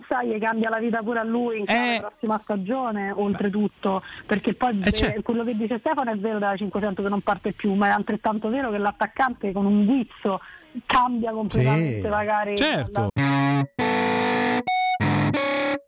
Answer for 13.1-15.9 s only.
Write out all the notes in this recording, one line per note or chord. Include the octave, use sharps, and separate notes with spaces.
C#3
B3 A4
F#5
G#2 D3
D4 C#5